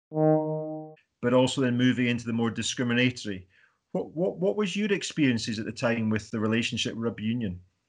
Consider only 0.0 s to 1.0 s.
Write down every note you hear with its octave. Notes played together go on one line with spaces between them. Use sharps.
D#3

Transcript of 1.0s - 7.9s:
but also then moving into the more discriminatory. What what what was your experiences at the time with the relationship rugby union?